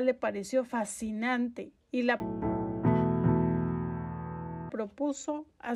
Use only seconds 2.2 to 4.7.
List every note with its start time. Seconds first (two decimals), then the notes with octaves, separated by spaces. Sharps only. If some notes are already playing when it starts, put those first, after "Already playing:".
Already playing: B1 A2 A3
2.42 B1 A2 A3
2.84 E2 B2 A3
3.24 E2 B2 A3